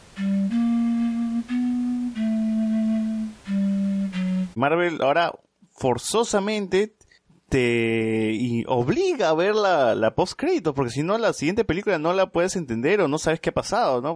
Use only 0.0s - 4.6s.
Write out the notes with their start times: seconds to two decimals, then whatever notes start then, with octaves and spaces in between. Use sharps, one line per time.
0.17 G3
0.51 A#3
1.48 B3
2.15 A3
3.46 G3
4.13 F#3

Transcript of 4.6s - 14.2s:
Marvel ahora forzosamente te y obliga a ver la, la post crédito, porque si no la siguiente película no la puedes entender o no sabes qué ha pasado, ¿no?